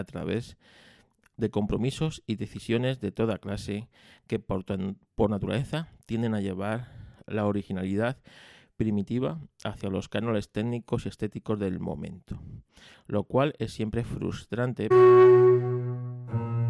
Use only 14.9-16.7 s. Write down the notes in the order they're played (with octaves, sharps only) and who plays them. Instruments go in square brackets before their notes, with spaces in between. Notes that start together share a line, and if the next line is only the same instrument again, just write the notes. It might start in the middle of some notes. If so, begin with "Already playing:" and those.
Already playing: [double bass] B2 [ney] F#4
[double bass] A#2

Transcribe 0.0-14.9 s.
a través de compromisos y decisiones de toda clase que por, por naturaleza tienden a llevar la originalidad primitiva hacia los cánones técnicos y estéticos del momento, lo cual es siempre frustrante